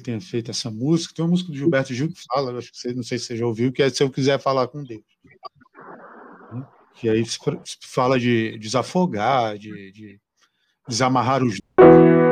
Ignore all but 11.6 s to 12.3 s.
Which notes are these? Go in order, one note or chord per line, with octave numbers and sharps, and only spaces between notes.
E3 B3 F#4